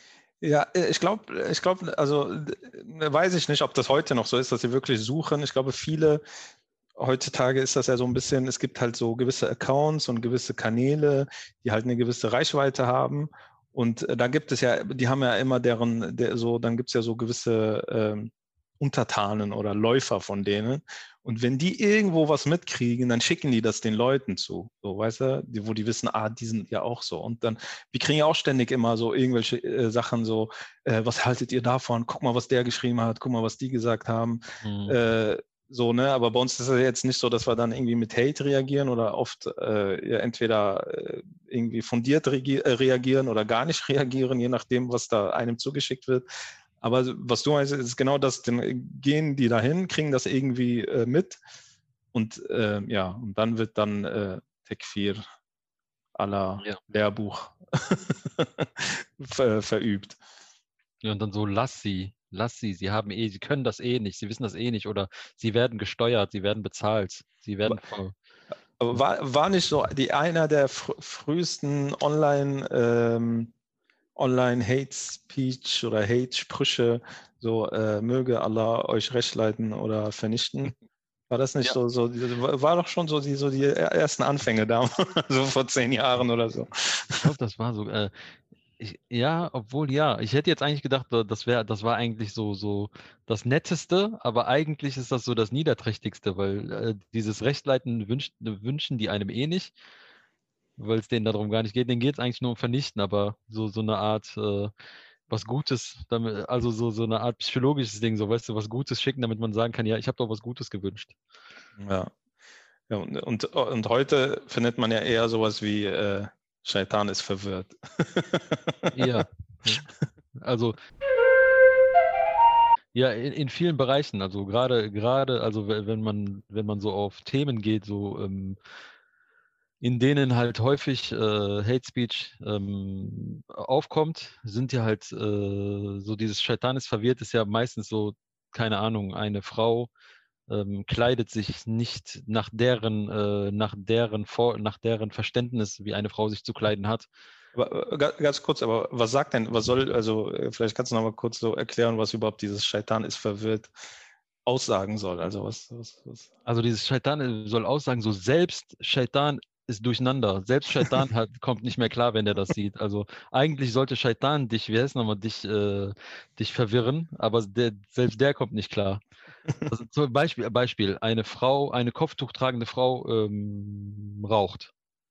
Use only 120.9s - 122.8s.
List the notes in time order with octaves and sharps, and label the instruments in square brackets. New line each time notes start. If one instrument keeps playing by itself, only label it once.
[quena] C#5
C5
A#4
C5
F5
E5
G5
G#5
A#5